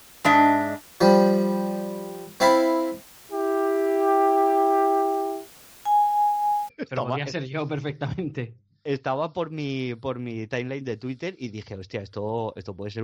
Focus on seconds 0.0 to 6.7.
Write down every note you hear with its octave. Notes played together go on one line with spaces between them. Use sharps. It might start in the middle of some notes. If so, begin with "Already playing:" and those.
G#2 D4 D#5 E5
F3 G3
C4 E4 F5 A5 B5
E4 G4
G#5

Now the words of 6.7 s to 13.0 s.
pero podría ser yo perfectamente. Estaba por mi, por mi timeline de Twitter y dije, hostia, esto, esto puede ser